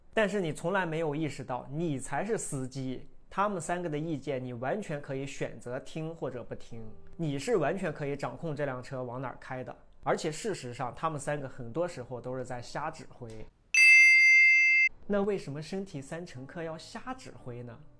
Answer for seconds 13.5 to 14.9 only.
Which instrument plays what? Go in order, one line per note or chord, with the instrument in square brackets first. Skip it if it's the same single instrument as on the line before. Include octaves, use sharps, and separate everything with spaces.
[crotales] C7 E7